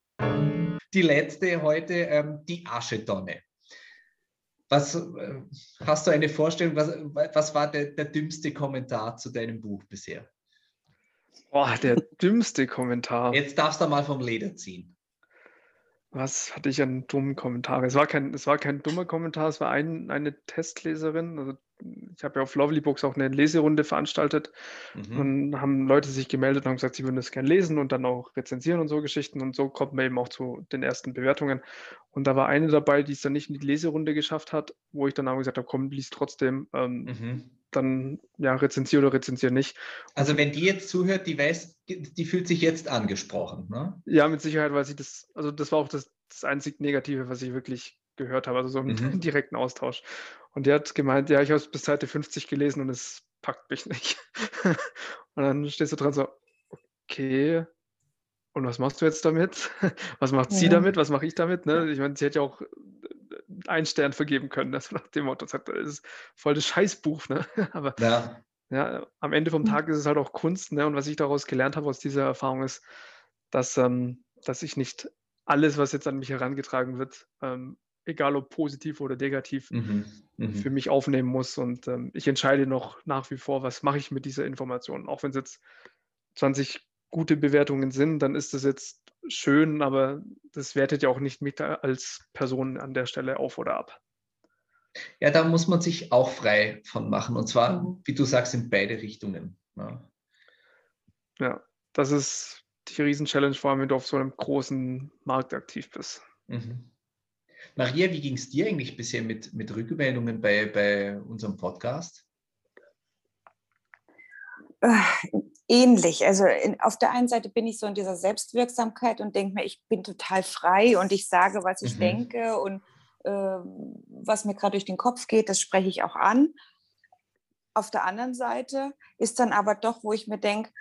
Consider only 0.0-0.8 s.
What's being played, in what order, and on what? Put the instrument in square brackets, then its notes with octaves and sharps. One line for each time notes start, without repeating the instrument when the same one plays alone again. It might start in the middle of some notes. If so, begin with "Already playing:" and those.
[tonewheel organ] B2 [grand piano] G#3 D4 A4 C#5
[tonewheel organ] D3
E3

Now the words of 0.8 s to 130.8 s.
Die letzte heute, ähm, die Aschetonne. Was äh, hast du eine Vorstellung, was, was war der, der dümmste Kommentar zu deinem Buch bisher? Boah, der dümmste Kommentar. Jetzt darfst du mal vom Leder ziehen. Was hatte ich an dummen Kommentaren? Es war kein, es war kein dummer Kommentar, es war ein, eine Testleserin, also ich habe ja auf Lovely Books auch eine Leserunde veranstaltet mhm. und haben Leute sich gemeldet und haben gesagt, sie würden das gerne lesen und dann auch rezensieren und so Geschichten und so kommt man eben auch zu den ersten Bewertungen. Und da war eine dabei, die es dann nicht in die Leserunde geschafft hat, wo ich dann auch gesagt habe, komm, lies trotzdem, ähm, mhm. dann ja, rezensier oder rezensier nicht. Also wenn die jetzt zuhört, die weiß, die fühlt sich jetzt angesprochen, ne? Ja, mit Sicherheit, weil sie das, also das war auch das, das einzig Negative, was ich wirklich gehört habe, also so im mhm. direkten Austausch. Und die hat gemeint, ja, ich habe es bis Seite 50 gelesen und es packt mich nicht. und dann stehst du dran so, okay, und was machst du jetzt damit? Was macht ja. sie damit? Was mache ich damit? Ne? Ich meine, sie hätte ja auch einen Stern vergeben können, das nach dem Motto, sagt, das ist voll das Scheißbuch. Ne? Aber ja. ja. am Ende vom Tag ist es halt auch Kunst. Ne? Und was ich daraus gelernt habe aus dieser Erfahrung ist, dass, ähm, dass ich nicht alles, was jetzt an mich herangetragen wird, ähm, egal ob positiv oder negativ, mhm. Mhm. für mich aufnehmen muss. Und ähm, ich entscheide noch nach wie vor, was mache ich mit dieser Information. Auch wenn es jetzt 20 gute Bewertungen sind, dann ist das jetzt schön, aber das wertet ja auch nicht mich als Person an der Stelle auf oder ab. Ja, da muss man sich auch frei von machen. Und zwar, mhm. wie du sagst, in beide Richtungen. Ja, ja das ist die Riesen-Challenge, vor allem wenn du auf so einem großen Markt aktiv bist. Mhm. Maria, wie ging es dir eigentlich bisher mit, mit Rückmeldungen bei, bei unserem Podcast? Äh, ähnlich. Also in, auf der einen Seite bin ich so in dieser Selbstwirksamkeit und denke mir, ich bin total frei und ich sage, was ich mhm. denke und äh, was mir gerade durch den Kopf geht, das spreche ich auch an. Auf der anderen Seite ist dann aber doch, wo ich mir denke,